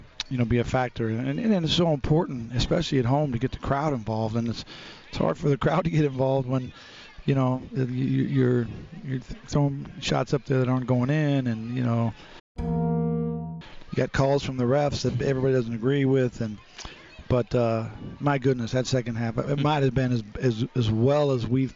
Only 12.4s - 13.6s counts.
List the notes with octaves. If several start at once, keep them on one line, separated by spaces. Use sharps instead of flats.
E2 E3 A#3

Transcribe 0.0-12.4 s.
you know be a factor. And, and it's so important especially at home to get the crowd involved. And it's it's hard for the crowd to get involved when you know you're you're throwing shots up there that aren't going in and you know